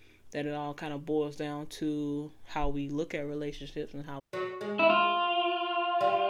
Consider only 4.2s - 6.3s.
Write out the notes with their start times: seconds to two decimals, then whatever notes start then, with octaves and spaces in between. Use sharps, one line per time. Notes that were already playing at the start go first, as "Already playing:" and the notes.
4.33 F#3
4.61 G#3
4.79 E4
4.90 F4
6.01 G3